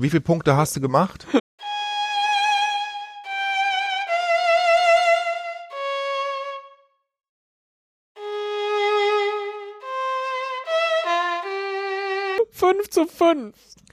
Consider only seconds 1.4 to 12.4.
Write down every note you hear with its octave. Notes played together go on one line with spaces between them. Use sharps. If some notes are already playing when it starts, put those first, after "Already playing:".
G#5
G5
F5
C#5
G#4
C5
E5
F4
G4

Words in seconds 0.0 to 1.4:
Wie viele Punkte hast du gemacht?